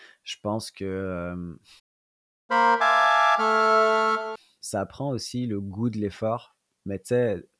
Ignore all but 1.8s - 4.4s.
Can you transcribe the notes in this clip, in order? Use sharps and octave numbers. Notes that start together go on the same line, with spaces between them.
A#3 A#4 C5 B5
E5 F5 G#5 A5 D6
A3 A4 E5 F6